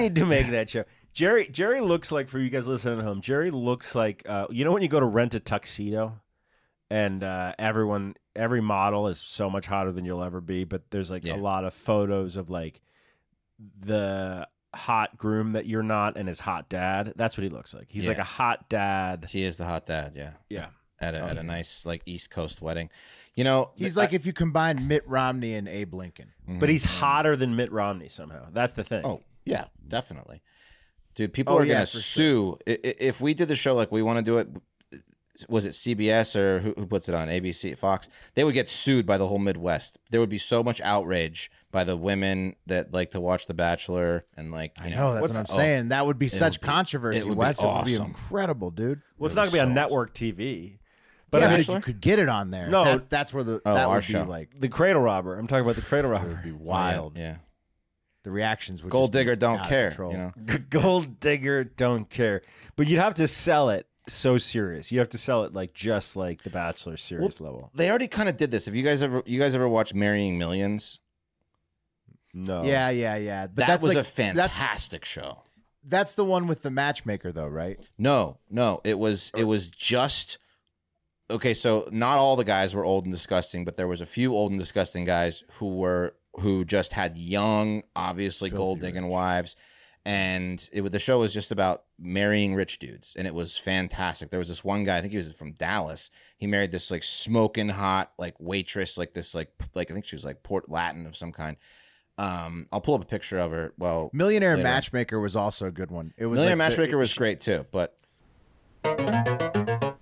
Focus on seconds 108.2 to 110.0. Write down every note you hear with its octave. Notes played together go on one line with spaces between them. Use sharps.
D#3 D#4
C#3 C#4
G#3
A#2 A#3
B2 B3
E2 E3
G#2 G#3
A#2 A#3
C#3 C#4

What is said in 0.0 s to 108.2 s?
need to make that show. Jerry Jerry looks like for you guys listening at home. Jerry looks like uh, you know when you go to rent a tuxedo, and uh, everyone every model is so much hotter than you'll ever be, but there's like Yeah. a lot of photos of like the hot groom that you're not and his hot dad. That's what he looks like. He's Yeah. like a hot dad. He is the hot dad. Yeah. Yeah. At a, oh, at a nice like East Coast wedding. You know, He's I- like if you combine Mitt Romney and Abe Lincoln. Mm-hmm. But he's hotter than Mitt Romney somehow. That's the thing. Oh yeah, definitely, dude. People Oh, are yeah, gonna sue I- i- if we did the show like we want to do it. Was it CBS or who, who puts it on ABC, Fox? They would get sued by the whole Midwest. There would be so much outrage by the women that like to watch The Bachelor and like you I know, know that's what I'm oh, saying. That would be such be- controversy, it would be Wes. It would be incredible, dude. well, it's not going to be on so- network TV. But But I yeah, mean, if you could get it on there. No. that, that's where the Oh, that our would show. be like the Cradle Robber. I'm talking about the Cradle robber. it would be wild. Yeah, The reactions would be. Gold digger don't care. control. You know, Gold digger don't care. But you'd have to sell it so serious. You have to sell it like just like the Bachelor series level. they already kind of did this. If you guys ever, you guys ever watch Marrying Millions? No. Yeah, yeah, yeah. But that was like, a That's fantastic show. that's the one with the matchmaker, though, right? No, no, it was it was just okay. So not all the guys were old and disgusting, but there was a few old and disgusting guys who were who just had young, obviously gold digging wives, and it the show was just about marrying rich dudes, and it was fantastic. There was this one guy, I think he was from Dallas. He married this like smoking hot like waitress, like this like like I think she was like Port Latin of some kind. Um, I'll pull up a picture of her. Well, Millionaire later. Matchmaker was also a good one. It was Millionaire like the- Matchmaker was great too, but